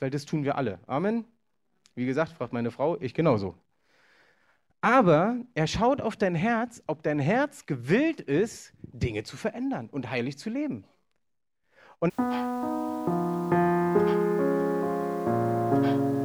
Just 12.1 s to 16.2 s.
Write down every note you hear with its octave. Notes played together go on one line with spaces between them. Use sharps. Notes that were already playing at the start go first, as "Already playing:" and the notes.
B3
D#4
F3
F3
G#3
C#4
F4
A#2
C#3